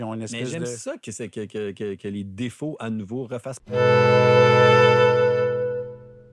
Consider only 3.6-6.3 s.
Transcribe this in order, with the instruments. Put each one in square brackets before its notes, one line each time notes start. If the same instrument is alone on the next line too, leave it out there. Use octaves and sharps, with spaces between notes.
[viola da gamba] G#2 B2 A4 [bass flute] B4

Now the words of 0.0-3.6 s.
Ils ont une Mais espèce j'aime de... ça que, c'est- que, que, que- que les défauts à nouveau refassent.